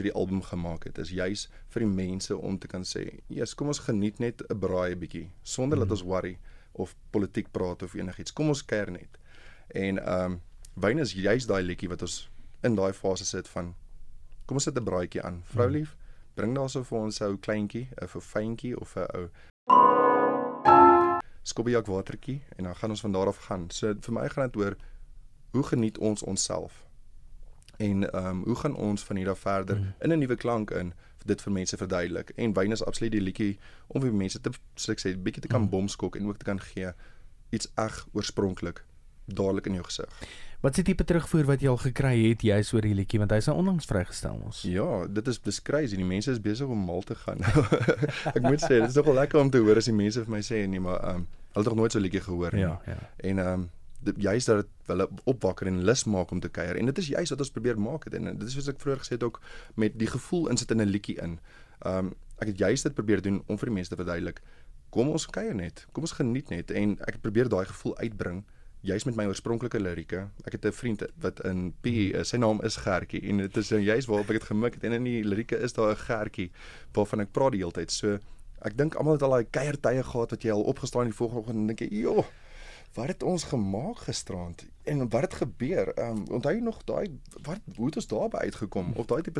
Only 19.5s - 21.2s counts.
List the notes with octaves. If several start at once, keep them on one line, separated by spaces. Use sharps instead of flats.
G#1 C#2 B3 B5 C6
F4 G#5 A5 E6